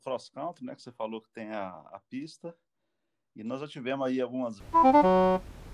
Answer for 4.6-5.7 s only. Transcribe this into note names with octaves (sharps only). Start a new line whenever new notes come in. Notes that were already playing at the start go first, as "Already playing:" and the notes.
E4
C4
D4
F#3